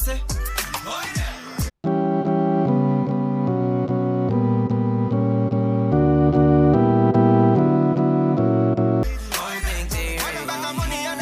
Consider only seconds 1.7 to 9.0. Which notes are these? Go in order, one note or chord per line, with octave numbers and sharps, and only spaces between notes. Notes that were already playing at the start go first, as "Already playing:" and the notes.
E3 G3 C#4 G4
E3 G3 C#4 G4
C#3 G3 B3
C#3 G3 B3
B2 F#3 C#4
B2 F#3 C#4
A#2 G3 B3
A#2 G3 B3
A#2 G3 C#4
A#2 G3 C#4
D2 D3 A#3 D4 F#4
D2 D3 A#3 D4 F#4
A#2 G3 B3 E4 G4
A#2 G3 B3 E4 G4
D3 F#3 B3 E4
D3 F#3 B3 E4
A#2 F#3 C#4 E4
A#2 F#3 C#4 E4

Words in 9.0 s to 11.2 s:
Don't think they One bag of money and